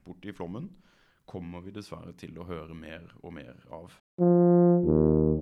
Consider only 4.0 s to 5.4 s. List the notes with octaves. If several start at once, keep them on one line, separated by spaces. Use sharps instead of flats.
F3
D#2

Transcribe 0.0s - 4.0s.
bort i flommen, kommer vi dessverre til å høre mer og mer av.